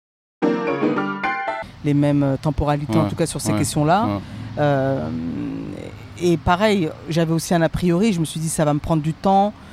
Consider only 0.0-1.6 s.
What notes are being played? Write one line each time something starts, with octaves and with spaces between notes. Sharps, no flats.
D3 E3 F#3 A#3 C4 D4
C#3 F4 C#5 D7
A2 D3 D#3 G#3 A#3 B3
D3 G3 D6 F6
G5 C6 F#6 A6 C7 D7
E5 G5 A5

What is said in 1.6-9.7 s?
les mêmes temporalités en tout cas sur ces ouais, questions-là. Ouais. Et pareil, j'avais aussi un a priori, je me suis dit ça va me prendre du temps,